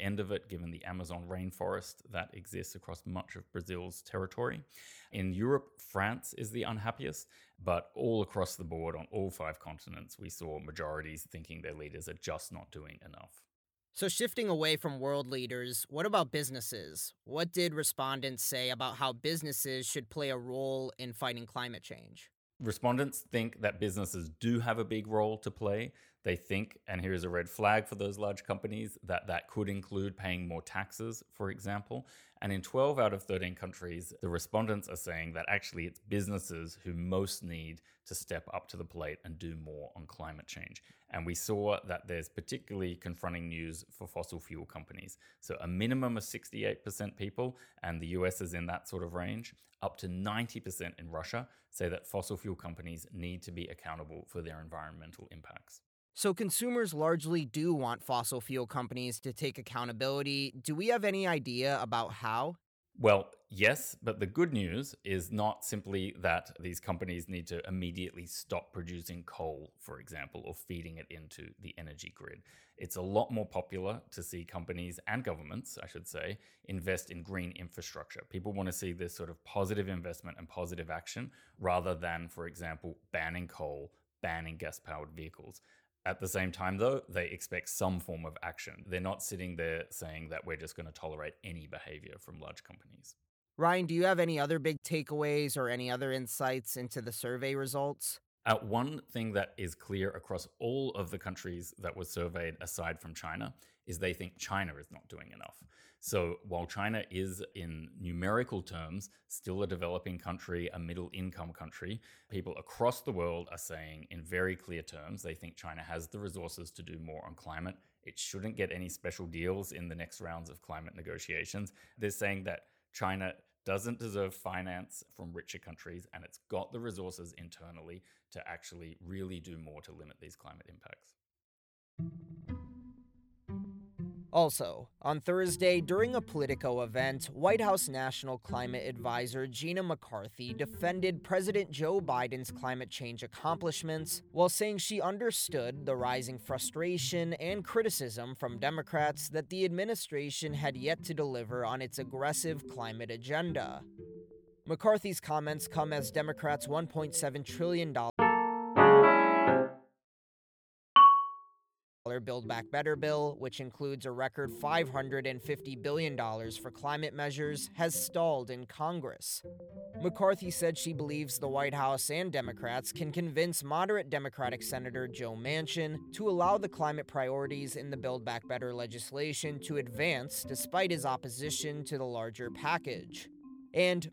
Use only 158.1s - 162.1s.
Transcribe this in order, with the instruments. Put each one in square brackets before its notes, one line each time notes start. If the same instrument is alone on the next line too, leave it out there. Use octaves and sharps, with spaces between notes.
[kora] A#3 A4
[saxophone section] C#3 [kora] F#3 G#3 D4
[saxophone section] C#4 E4
[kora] C3
[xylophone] C#6